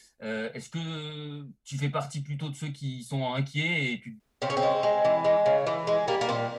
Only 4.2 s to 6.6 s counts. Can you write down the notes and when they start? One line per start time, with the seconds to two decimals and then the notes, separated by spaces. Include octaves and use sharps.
4.42 C#3 C4
4.50 C#4
4.57 C4
4.63 G#3
4.83 G#3
5.05 E3
5.25 G#3
5.46 C#3
5.67 E3
5.87 G#3
6.08 G3 A#3
6.21 A#3
6.29 A#2 C4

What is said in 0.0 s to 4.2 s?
Euh, est-ce que tu fais partie plutôt de ceux qui sont inquiets et tu te